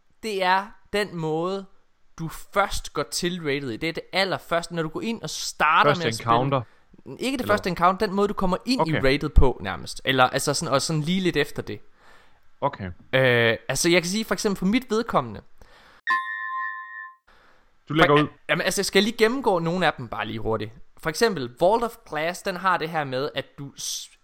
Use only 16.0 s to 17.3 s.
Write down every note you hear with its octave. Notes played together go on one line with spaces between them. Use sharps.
C6 A6 A#6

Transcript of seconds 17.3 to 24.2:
Du lægger ud. Jamen altså jeg skal lige gennemgå nogle af dem bare lige hurtigt. For eksempel Vault of Glass, den har det her med, at du